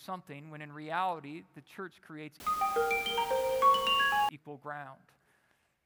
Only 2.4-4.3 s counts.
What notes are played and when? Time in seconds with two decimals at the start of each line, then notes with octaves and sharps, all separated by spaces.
2.47 D#6
2.61 G5
2.76 A#4
2.91 D7
3.06 G7
3.18 A#5
3.31 C5
3.62 C#6
3.74 F#7
3.87 F7
4.00 G#6
4.12 G#5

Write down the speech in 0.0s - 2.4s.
something when in reality the church creates